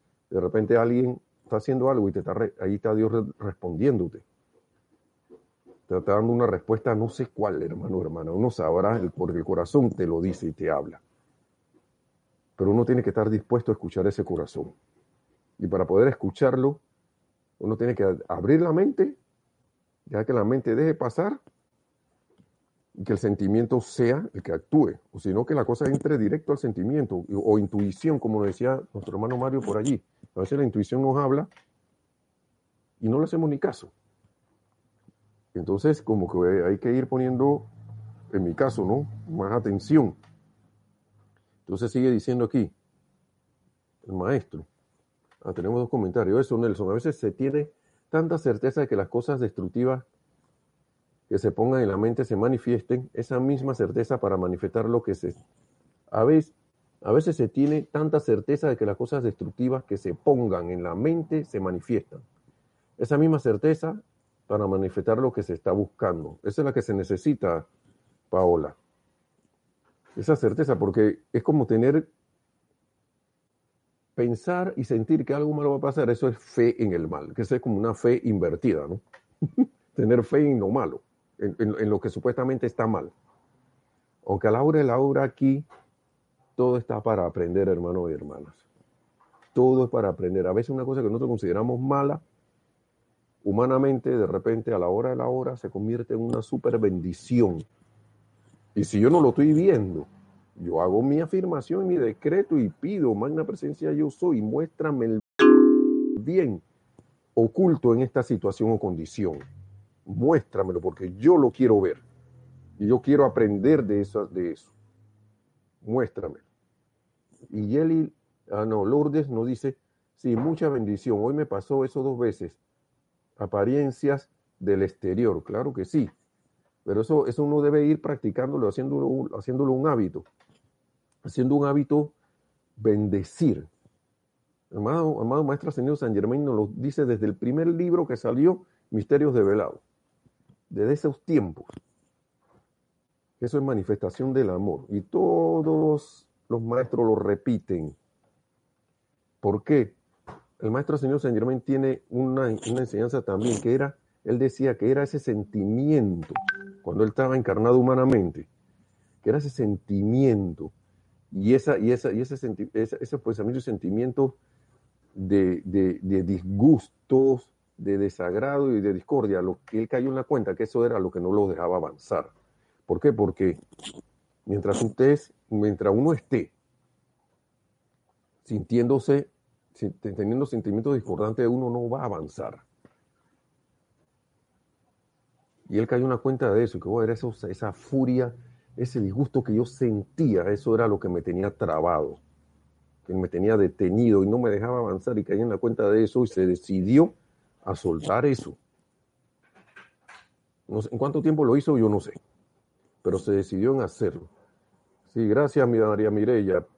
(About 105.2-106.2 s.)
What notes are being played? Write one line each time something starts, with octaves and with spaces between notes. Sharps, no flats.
C4 D4 E4 F#4 G#4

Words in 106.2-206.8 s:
bien oculto en esta situación o condición. Muéstramelo porque yo lo quiero ver. Y yo quiero aprender de eso. De eso. Muéstramelo. Y Yeli, ah no, Lourdes nos dice, sí, mucha bendición. Hoy me pasó eso dos veces. Apariencias del exterior, claro que sí. Pero eso, eso uno debe ir practicándolo, haciéndolo, haciéndolo un hábito. Haciendo un hábito bendecir. Amado, amado Maestro Señor San Germain nos lo dice desde el primer libro que salió, Misterios de Velado. Desde esos tiempos. Eso es manifestación del amor. Y todos los maestros lo repiten. ¿Por qué? El maestro Señor San Germain tiene una, una enseñanza también que era él decía que era ese sentimiento, cuando él estaba encarnado humanamente, que era ese sentimiento y, esa, y, esa, y ese, ese, ese pensamiento y sentimiento de, de, disgustos, de desagrado y de discordia, lo que él cayó en la cuenta que eso era lo que no lo dejaba avanzar. ¿Por qué? Porque mientras usted, mientras uno esté sintiéndose, teniendo sentimientos discordantes, uno no va a avanzar. Y él cayó en una cuenta de eso, que era esa furia, ese disgusto que yo sentía, eso era lo que me tenía trabado, que me tenía detenido y no me dejaba avanzar y cayó en la cuenta de eso y se decidió a soltar eso. ¿En cuánto tiempo lo hizo? Yo no sé, pero se decidió en hacerlo. Sí, gracias, María Mireya.